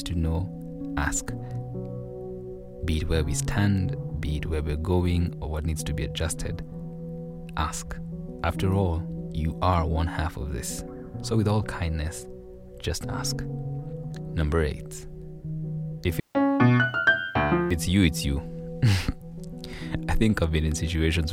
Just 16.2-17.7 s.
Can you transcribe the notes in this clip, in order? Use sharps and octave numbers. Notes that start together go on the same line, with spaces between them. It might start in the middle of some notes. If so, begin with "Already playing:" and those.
C#4
B2
F#6
F6
G6
D2
F3